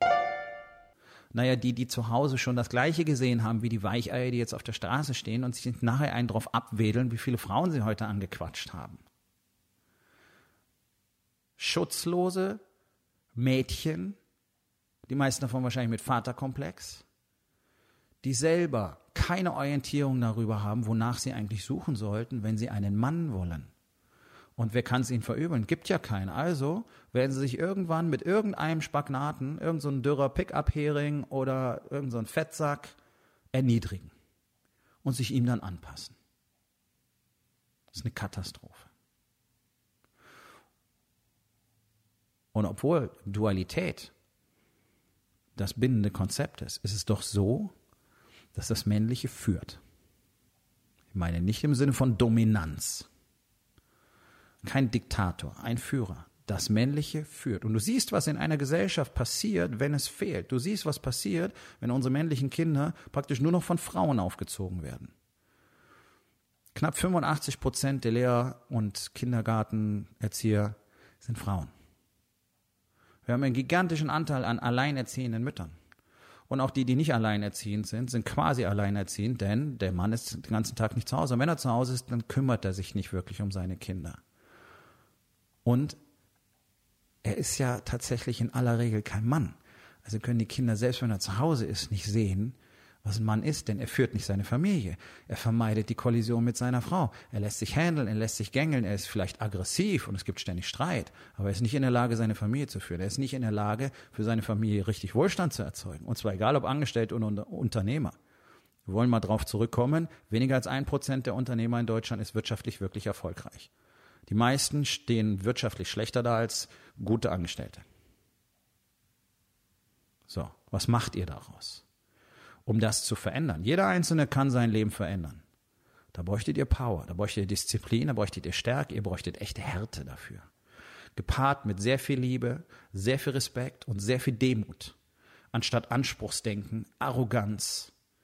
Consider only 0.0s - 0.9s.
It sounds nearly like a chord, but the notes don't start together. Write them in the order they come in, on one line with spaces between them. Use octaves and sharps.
F5 F#5 D5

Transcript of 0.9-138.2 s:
Naja, die, die zu Hause schon das Gleiche gesehen haben wie die Weicheier, die jetzt auf der Straße stehen und sich nachher einen drauf abwedeln, wie viele Frauen sie heute angequatscht haben. Schutzlose, Mädchen, die meisten davon wahrscheinlich mit Vaterkomplex, die selber keine Orientierung darüber haben, wonach sie eigentlich suchen sollten, wenn sie einen Mann wollen. Und wer kann es ihnen verübeln? Gibt ja keinen. Also werden sie sich irgendwann mit irgendeinem Spagnaten, irgendein so dürrer Pickup-Hering oder irgendein so Fettsack erniedrigen und sich ihm dann anpassen. Das ist eine Katastrophe. Und obwohl Dualität das bindende Konzept ist, ist es doch so, dass das Männliche führt. Ich meine nicht im Sinne von Dominanz. Kein Diktator, ein Führer. Das Männliche führt. Und du siehst, was in einer Gesellschaft passiert, wenn es fehlt. Du siehst, was passiert, wenn unsere männlichen Kinder praktisch nur noch von Frauen aufgezogen werden. Knapp 85 Prozent der Lehrer und Kindergartenerzieher sind Frauen. Wir haben einen gigantischen Anteil an alleinerziehenden Müttern. Und auch die, die nicht alleinerziehend sind, sind quasi alleinerziehend, denn der Mann ist den ganzen Tag nicht zu Hause. Und wenn er zu Hause ist, dann kümmert er sich nicht wirklich um seine Kinder. Und er ist ja tatsächlich in aller Regel kein Mann. Also können die Kinder, selbst wenn er zu Hause ist, nicht sehen, was ein Mann ist, denn er führt nicht seine Familie. Er vermeidet die Kollision mit seiner Frau. Er lässt sich handeln, er lässt sich gängeln, er ist vielleicht aggressiv und es gibt ständig Streit, aber er ist nicht in der Lage, seine Familie zu führen. Er ist nicht in der Lage, für seine Familie richtig Wohlstand zu erzeugen. Und zwar egal, ob angestellt oder Unternehmer. Wir wollen mal drauf zurückkommen. Weniger als ein Prozent der Unternehmer in Deutschland ist wirtschaftlich wirklich erfolgreich. Die meisten stehen wirtschaftlich schlechter da als gute Angestellte. So, was macht ihr daraus? Um das zu verändern. Jeder Einzelne kann sein Leben verändern. Da bräuchtet ihr Power, da bräuchtet ihr Disziplin, da bräuchtet ihr Stärke, ihr bräuchtet echte Härte dafür. Gepaart mit sehr viel Liebe, sehr viel Respekt und sehr viel Demut. Anstatt Anspruchsdenken, Arroganz